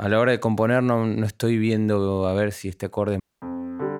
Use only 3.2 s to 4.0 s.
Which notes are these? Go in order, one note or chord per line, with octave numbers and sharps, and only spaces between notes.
F2
D3 G3